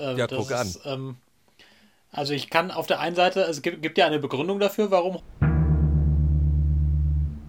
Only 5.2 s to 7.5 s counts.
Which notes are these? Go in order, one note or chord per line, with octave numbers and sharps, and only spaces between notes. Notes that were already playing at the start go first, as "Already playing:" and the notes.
D2 D#3 E3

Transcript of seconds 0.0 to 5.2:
Äh, ja, guck an. ähm, also ich kann auf der einen Seite, es gibt, gibt, ja eine Begründung dafür, warum